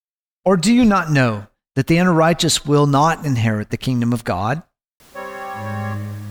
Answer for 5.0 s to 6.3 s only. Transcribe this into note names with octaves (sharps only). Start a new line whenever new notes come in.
G3 C4 C#5
G#2